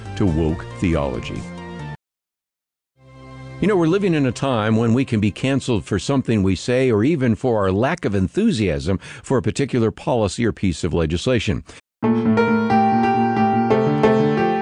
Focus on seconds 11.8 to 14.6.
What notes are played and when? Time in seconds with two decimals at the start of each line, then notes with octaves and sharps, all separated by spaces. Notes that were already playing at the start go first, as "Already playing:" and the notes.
12.03 A#2 A3
12.25 A2
12.37 A#4
12.48 A2
12.70 A2 G4
12.92 A#2
13.03 G4
13.14 A#2
13.36 A2 G4
13.53 A#2
13.70 C3 A3
13.86 D3
14.03 C3 A3
14.20 D3
14.37 F3 G4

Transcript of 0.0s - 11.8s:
to woke theology. You know, we're living in a time when we can be canceled for something we say or even for our lack of enthusiasm for a particular policy or piece of legislation.